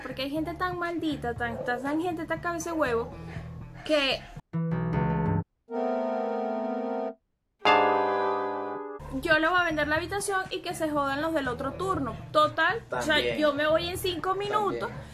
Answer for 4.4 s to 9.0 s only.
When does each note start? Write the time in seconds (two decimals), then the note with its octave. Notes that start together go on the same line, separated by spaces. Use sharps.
4.53 E3
4.71 B1
4.93 C#2
5.10 A3
5.26 G2
5.70 A3 B3 C4 A#4
7.65 G#2 D4 G4 G#4 B4 F5 A5